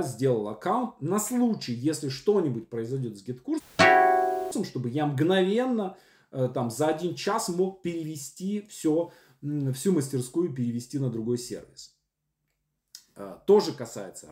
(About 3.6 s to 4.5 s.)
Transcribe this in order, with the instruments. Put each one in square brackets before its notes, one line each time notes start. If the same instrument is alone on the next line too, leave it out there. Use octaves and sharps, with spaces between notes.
[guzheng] E4 F#4 G4 C#5